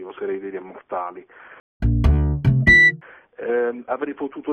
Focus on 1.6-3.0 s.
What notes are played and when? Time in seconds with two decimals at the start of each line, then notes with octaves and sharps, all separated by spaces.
1.82 A#1
2.04 D2
2.45 C3 A3
2.67 D#3 F4 B6